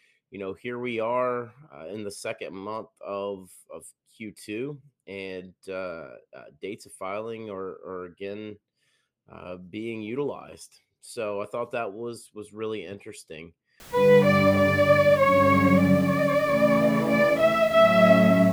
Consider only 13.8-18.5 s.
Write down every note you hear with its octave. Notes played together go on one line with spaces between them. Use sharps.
G2 D3 G3 B4
D5
D5
G2 D3 F#3 C#4 C#5
D5
C#3 E3 A3
D5
E5
A2 F#3 A3 C#4 E5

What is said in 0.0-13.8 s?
you know here we are uh, in the second month of of Q2, and uh, uh, dates of filing are, are again uh, being utilized. So I thought that was was really interesting.